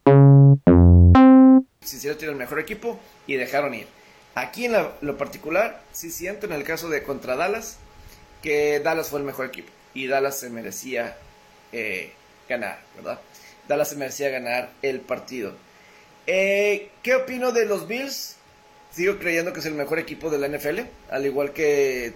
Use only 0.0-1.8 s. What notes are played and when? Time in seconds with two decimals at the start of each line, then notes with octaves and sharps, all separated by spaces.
0.07 C#3
0.67 F2
1.15 C4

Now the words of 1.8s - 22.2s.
sí tiene el mejor equipo y dejaron ir. Aquí en lo particular, sí siento en el caso de contra Dallas que Dallas fue el mejor equipo y Dallas se merecía eh, ganar, ¿verdad? Dallas se merecía ganar el partido. Eh, ¿Qué opino de los Bills? Sigo creyendo que es el mejor equipo de la NFL, al igual que